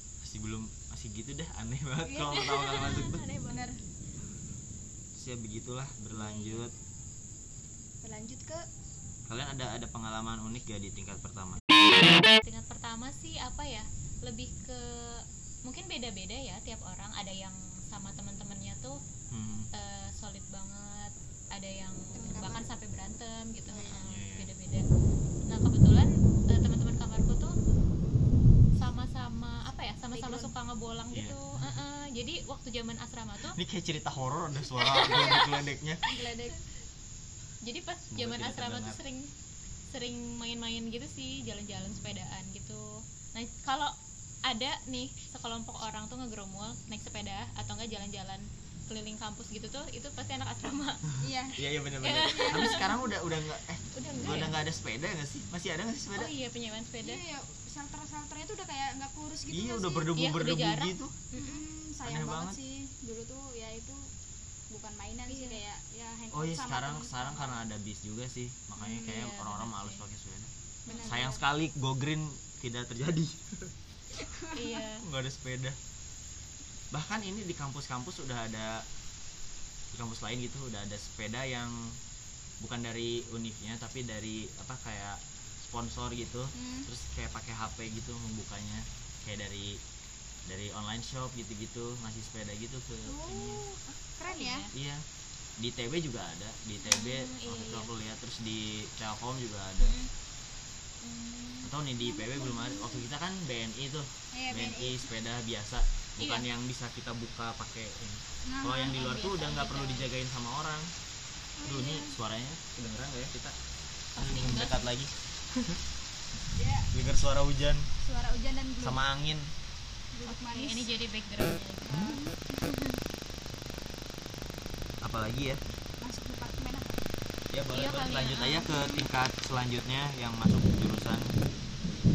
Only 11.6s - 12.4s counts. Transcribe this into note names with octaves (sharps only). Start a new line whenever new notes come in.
D#4 C6
F#4 A#4
F2 E3
A4 E5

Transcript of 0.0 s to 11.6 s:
masih belum masih gitu deh aneh banget Iya. kalau pertama kali masuk tuh Aneh banget. benar terus ya begitulah berlanjut berlanjut ke kalian ada ada pengalaman unik gak di tingkat pertama?